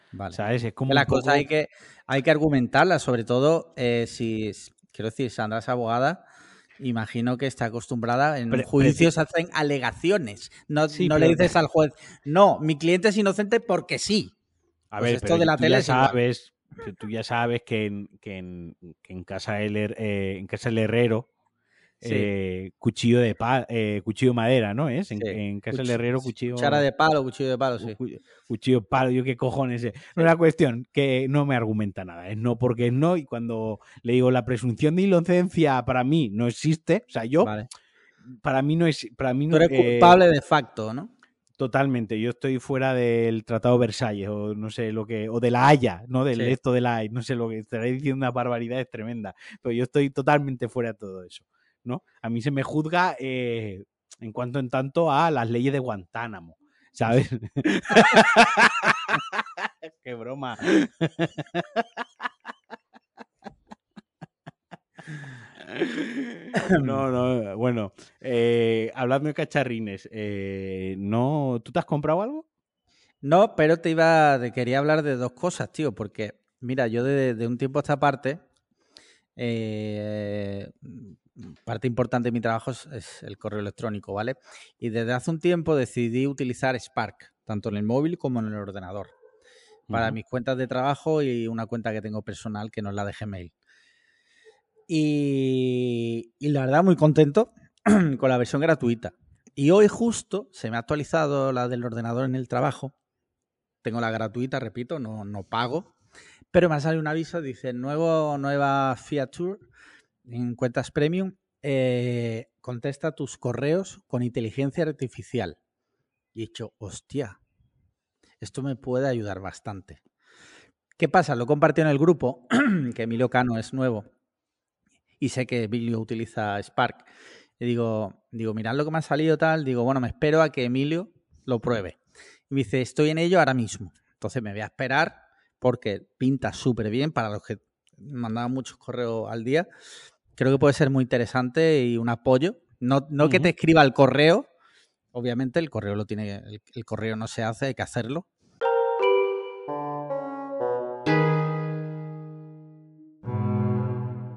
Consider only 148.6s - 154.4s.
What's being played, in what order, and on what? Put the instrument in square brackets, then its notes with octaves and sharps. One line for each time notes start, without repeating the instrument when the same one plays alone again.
[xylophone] A#4 C5 G5 A#5
G4 B4 B5 D7 F#7
[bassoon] D3
C#4
B2
[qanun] D#3 G#4 B4
[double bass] G#2 B2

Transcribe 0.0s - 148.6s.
Vale. ¿Sabes? Es como Que la un poco- cosa hay que, hay que argumentarla, sobre todo eh, si, quiero decir, Sandra es abogada, imagino que está acostumbrada, en Pero- juicios hacen alegaciones, no, Sí, no le pero- dices al juez, no, mi cliente es inocente porque sí. A Pues ver, esto pero de la tú tele ya es sabes, que tú ya sabes que en, que en, que en casa her- eh, en casa del herrero Sí. eh, cuchillo de pa- eh, cuchillo de madera, ¿no es? En, Sí. en casa del herrero cuchillo Cuchara de palo, cuchillo de palo, sí. cu- cuchillo de palo, yo qué cojones. eh. No es la cuestión que no me argumenta nada, es no porque es no y cuando le digo la presunción de inocencia para mí no existe, o sea, yo Vale. para mí no es para mí Tú no eres eh, culpable de facto, ¿no? Totalmente, yo estoy fuera del Tratado Versalles o no sé lo que o de la Haya, no del Sí. esto de la Haya, no sé lo que estaré diciendo una barbaridad es tremenda, pero yo estoy totalmente fuera de todo eso, ¿no? A mí se me juzga eh, en cuanto en tanto a las leyes de Guantánamo, ¿sabes? Qué broma. No, no, bueno, eh, de cacharrines, eh, no, ¿tú te has comprado algo? No, pero te iba, te quería hablar de dos cosas, tío, porque mira, yo de, de un tiempo a esta parte, eh, parte importante de mi trabajo es, es el correo electrónico, ¿vale? Y desde hace un tiempo decidí utilizar Spark, tanto en el móvil como en el ordenador, para mis cuentas de trabajo y una cuenta que tengo personal que no es la de Gmail. Y, y la verdad, muy contento con la versión gratuita. Y hoy justo se me ha actualizado la del ordenador en el trabajo. Tengo la gratuita, repito, no, no pago. Pero me ha salido un aviso, dice, nuevo, nueva feature en cuentas premium. eh, contesta tus correos con inteligencia artificial. Y he dicho, hostia, esto me puede ayudar bastante. ¿Qué pasa? Lo compartí en el grupo, que Emilio Cano es nuevo y sé que Emilio utiliza Spark. Y digo, digo, mirad lo que me ha salido tal. Digo, bueno, me espero a que Emilio lo pruebe. Y me dice, estoy en ello ahora mismo. Entonces me voy a esperar porque pinta súper bien para los que mandaban muchos correos al día. Creo que puede ser muy interesante y un apoyo. No, no que te escriba el correo. Obviamente el correo lo tiene, el, el correo no se hace, hay que hacerlo.